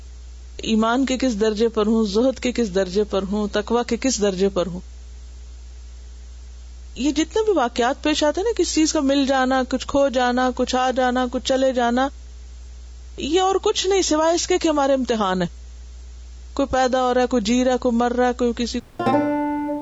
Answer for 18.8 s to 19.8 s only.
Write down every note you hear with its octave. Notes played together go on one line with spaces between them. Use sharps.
F4
C4
D4